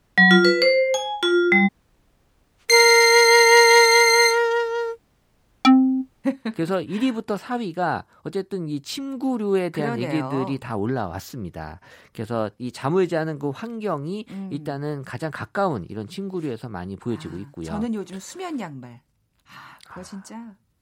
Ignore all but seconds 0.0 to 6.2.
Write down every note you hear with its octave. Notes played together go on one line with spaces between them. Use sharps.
F#3
F4
B4
C5
G#5
F4
G3
A#4 C7
C4